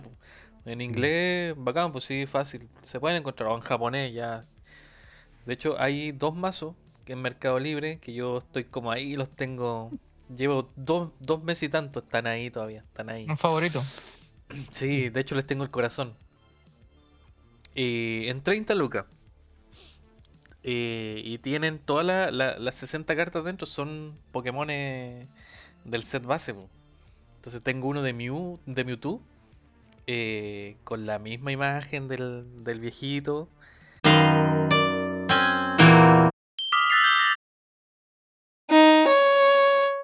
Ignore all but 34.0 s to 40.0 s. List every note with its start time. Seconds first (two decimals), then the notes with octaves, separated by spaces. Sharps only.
34.04 F#2 D#3 B4 D#5 F5 C6
34.71 D5
35.29 C4 C#4 G#5
35.78 E2 A#2 E3 A#3 C4 F#4
36.59 G7
36.72 D6 D#6 F6 B6
36.90 E6 F#6 A6 B6 C7 F7
37.04 G6 G7
37.19 A#6
38.70 D#4
39.08 C#5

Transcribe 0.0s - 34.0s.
po. En inglés, bacán, pues sí, fácil. Se pueden encontrar, o en japonés ya. De hecho, hay dos mazos que en Mercado Libre que yo estoy como ahí, los tengo. Llevo dos, dos meses y tanto, están ahí todavía, están ahí. Un favorito. Sí, de hecho les tengo el corazón. Eh, en 30 lucas. Eh, y tienen todas la- la- las 60 cartas dentro, son Pokémon del set base. po. Entonces tengo uno de Mew, de Mewtwo, eh, con la misma imagen del, del viejito,